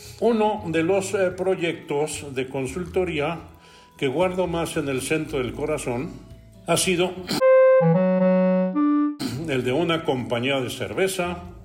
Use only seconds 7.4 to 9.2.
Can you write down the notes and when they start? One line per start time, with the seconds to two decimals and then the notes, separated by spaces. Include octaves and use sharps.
7.41 C5
7.81 E3
7.94 F#3
8.20 F#3
8.75 D4